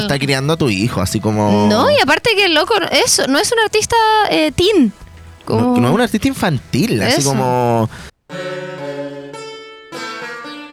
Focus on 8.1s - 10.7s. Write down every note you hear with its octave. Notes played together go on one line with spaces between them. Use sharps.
D3 F3 F#3
C#3
A4
A3 B3 E4
A#3
D4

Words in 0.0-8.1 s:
está criando a tu hijo, así como... No, y aparte que loco, eso, no es un artista eh, teen. Como- No, no es un artista infantil, así como...